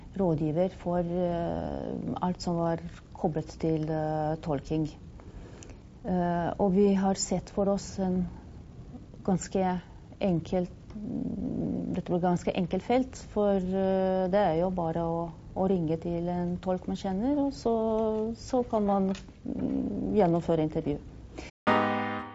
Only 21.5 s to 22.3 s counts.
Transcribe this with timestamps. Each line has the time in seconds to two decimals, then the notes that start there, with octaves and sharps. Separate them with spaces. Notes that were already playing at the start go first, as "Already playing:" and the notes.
21.67 G#2 B3 D#4 G4 A#5 D#6